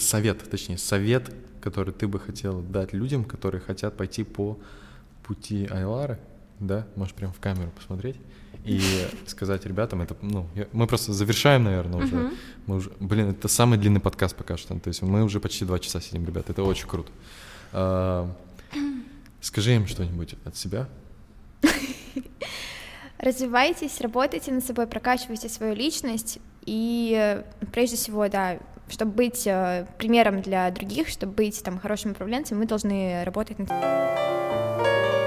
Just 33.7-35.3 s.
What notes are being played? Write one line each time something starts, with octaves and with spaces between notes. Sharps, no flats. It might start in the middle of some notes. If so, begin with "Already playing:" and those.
Already playing: C#3 F3 F4 G5
C#4 E5
C#3
D5
F4
A2 D5
F4
A#4
C#5
G3
D5
C#5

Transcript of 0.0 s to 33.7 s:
совет, точнее, совет, который ты бы хотел дать людям, которые хотят пойти по пути Айлары, да, можешь прям в камеру посмотреть и сказать ребятам, это, ну, я, мы просто завершаем, наверное, уже. Мгм. Мы уже, блин, это самый длинный подкаст пока что, то есть мы уже почти два часа сидим, ребят, это очень круто. А, скажи им что-нибудь от себя. Развивайтесь, работайте над собой, прокачивайте свою личность и э, прежде всего, да, чтобы быть э, примером для других, чтобы быть там хорошим управленцем, мы должны работать над